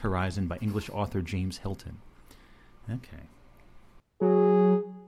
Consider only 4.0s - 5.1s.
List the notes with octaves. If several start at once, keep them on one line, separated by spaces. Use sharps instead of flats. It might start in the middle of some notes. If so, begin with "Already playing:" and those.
F#3 G#4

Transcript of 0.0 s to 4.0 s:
Horizon by English author James Hilton. Okay.